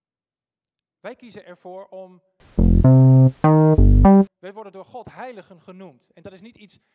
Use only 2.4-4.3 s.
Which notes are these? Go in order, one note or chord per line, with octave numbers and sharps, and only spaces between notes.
F1
C3
D#3
G1
G3